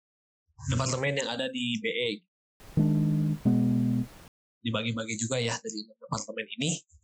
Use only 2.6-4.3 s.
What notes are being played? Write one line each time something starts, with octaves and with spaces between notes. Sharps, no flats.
D#3 G#3 B3 D4
B2 G#3 B3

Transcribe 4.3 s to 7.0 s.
Dibagi-bagi juga ya dari departemen ini,